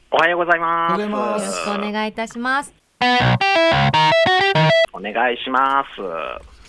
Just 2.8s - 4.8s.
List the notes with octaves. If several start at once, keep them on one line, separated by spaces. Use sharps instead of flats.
B3
B1
G4
E4
C#2
D#3
E5
F#4
G4
D#3
E5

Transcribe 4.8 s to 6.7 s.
お願いします。